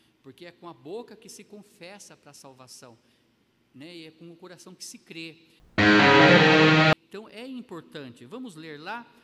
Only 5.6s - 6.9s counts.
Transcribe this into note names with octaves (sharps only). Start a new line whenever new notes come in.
G#2
C#3
D#3
F3
D#3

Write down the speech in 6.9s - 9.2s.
Então é importante. Vamos ler lá